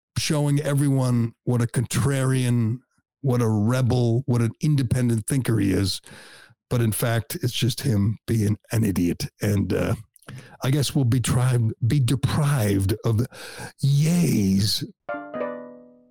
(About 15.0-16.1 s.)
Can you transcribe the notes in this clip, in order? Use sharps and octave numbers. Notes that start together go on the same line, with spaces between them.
D5 F5
D4
B3 D#5
B4 D5